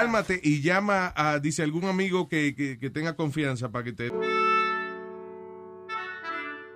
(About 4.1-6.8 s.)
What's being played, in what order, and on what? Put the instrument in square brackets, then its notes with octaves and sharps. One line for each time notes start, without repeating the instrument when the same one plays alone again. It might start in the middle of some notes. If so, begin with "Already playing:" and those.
Already playing: [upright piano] F#3 A3
[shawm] A4
A4
F#4
E4
D4